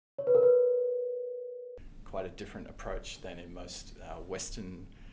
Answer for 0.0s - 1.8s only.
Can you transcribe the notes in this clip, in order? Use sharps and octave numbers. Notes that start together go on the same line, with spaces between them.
C#5
B4
A#4
B4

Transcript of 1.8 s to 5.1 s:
quite a different approach than in most uh, Western